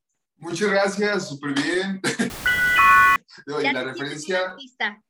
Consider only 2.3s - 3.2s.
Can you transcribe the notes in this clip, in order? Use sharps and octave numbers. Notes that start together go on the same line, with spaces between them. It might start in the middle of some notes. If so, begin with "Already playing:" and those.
F#6 B6 F#7
C#6 E6 A6 D#7 F#7